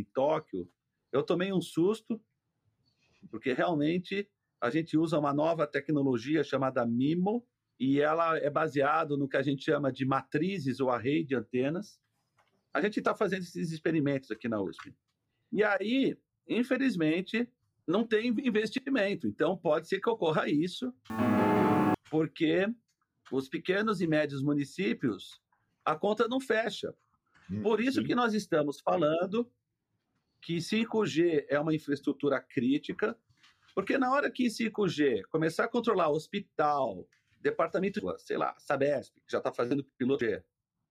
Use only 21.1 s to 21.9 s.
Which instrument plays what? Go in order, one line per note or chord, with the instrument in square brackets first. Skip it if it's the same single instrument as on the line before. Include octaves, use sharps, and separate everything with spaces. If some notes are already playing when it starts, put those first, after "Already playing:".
Already playing: [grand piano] A2
G#2 B2
F#3
F3 G#3
D3 F#3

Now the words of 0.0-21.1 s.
Tóquio, eu tomei um susto, porque realmente a gente usa uma nova tecnologia chamada MIMO, e ela é baseada no que a gente chama de matrizes ou array de antenas. A gente está fazendo esses experimentos aqui na USP. E aí, infelizmente, não tem investimento. Então, pode ser que ocorra isso,